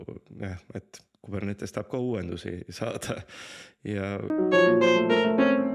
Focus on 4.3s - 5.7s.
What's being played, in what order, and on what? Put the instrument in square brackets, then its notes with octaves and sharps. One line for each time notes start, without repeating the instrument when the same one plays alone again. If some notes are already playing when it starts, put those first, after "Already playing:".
Already playing: [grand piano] D#4
F#3
[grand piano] F3 [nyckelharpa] C#5
[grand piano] A#2
[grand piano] F3 [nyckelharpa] C5
[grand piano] A3
[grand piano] A3 [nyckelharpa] A#4
[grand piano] A3
[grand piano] C4 [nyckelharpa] C#4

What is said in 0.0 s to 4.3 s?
jah, et Kubernetes tahab ka uuendusi saada ja